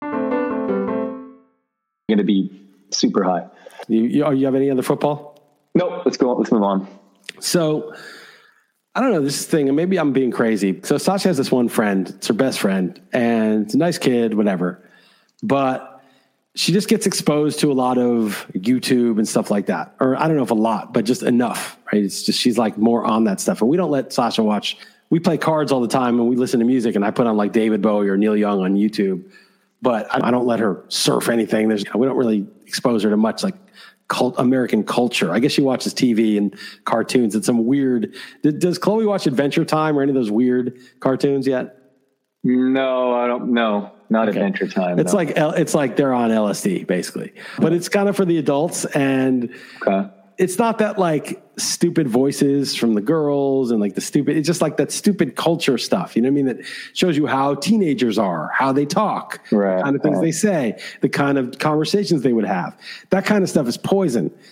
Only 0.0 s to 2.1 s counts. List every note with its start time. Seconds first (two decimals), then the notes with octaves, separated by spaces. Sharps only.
0.02 D4
0.12 A3 C4
0.31 B3 D4
0.50 A3 C4
0.68 G3 B3
0.88 A3 C4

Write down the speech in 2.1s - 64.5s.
going to be super high. You, you, you have any other football? Nope. Let's go. Let's move on. So I don't know this thing, and maybe I'm being crazy. So Sasha has this one friend, it's her best friend, and it's a nice kid, whatever. But she just gets exposed to a lot of YouTube and stuff like that. Or I don't know if a lot, but just enough, right? It's just she's like more on that stuff. And we don't let Sasha watch. We play cards all the time and we listen to music and I put on like David Bowie or Neil Young on YouTube. But I don't let her surf anything. There's we don't really expose her to much like cult American culture. I guess she watches TV and cartoons and some weird. Does Chloe watch Adventure Time or any of those weird cartoons yet? No, I don't know. Not okay. Adventure Time. It's no. like it's like they're on LSD basically, but it's kind of for the adults, and okay. it's not that like stupid voices from the girls and like the stupid. It's just like that stupid culture stuff. You know what I mean? That shows you how teenagers are, how they talk, right. the kind of things right. they say, the kind of conversations they would have. That kind of stuff is poison